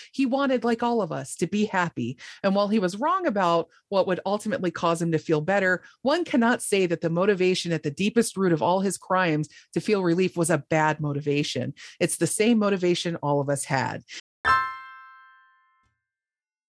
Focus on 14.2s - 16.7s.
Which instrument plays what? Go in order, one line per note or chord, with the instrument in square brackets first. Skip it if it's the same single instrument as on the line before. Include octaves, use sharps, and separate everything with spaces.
[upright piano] C6 E6 G6 A6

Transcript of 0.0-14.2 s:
He wanted, like all of us, to be happy. And while he was wrong about what would ultimately cause him to feel better, one cannot say that the motivation at the deepest root of all his crimes to feel relief was a bad motivation. It's the same motivation all of us had.